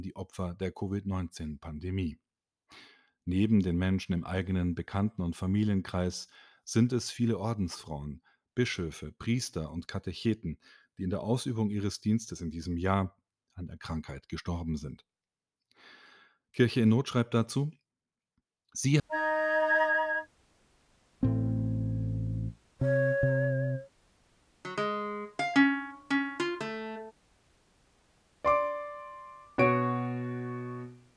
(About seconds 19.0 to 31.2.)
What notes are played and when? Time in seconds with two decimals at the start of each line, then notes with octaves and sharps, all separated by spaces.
19.11 D#4 D#5 A#5 G#6
21.23 A1 A2 C4
22.81 C3 C#5
23.23 C3
24.65 F#3
24.78 G#3
25.39 F5
25.56 C#4
26.10 C#4
26.40 F4
26.61 A3
28.44 D5 C6 D6
29.58 B2 F#4 C#5 D7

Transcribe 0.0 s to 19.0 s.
die Opfer der Covid-19-Pandemie. Neben den Menschen im eigenen Bekannten- und Familienkreis sind es viele Ordensfrauen, Bischöfe, Priester und Katecheten, die in der Ausübung ihres Dienstes in diesem Jahr an der Krankheit gestorben sind. Kirche in Not schreibt dazu, Sie